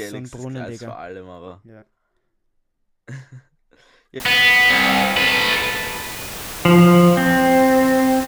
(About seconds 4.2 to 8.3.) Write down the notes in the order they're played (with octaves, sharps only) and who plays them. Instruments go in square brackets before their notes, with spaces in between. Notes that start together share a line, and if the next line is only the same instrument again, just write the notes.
[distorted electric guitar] B3
C2
A4 B4
[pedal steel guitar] F3
C4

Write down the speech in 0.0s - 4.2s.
ein Galaxy Brunnen, Skies Digga. vor allem, aber. ja. Ja,